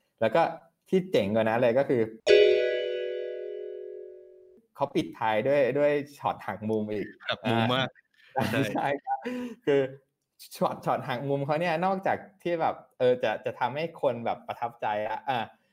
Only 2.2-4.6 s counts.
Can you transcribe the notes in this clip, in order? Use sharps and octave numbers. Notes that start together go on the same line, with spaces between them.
F#4 G#4 B4 D5 D#5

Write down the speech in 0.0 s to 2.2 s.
แล้วก็ที่เจ๋งกว่านั้นเลยก็คือ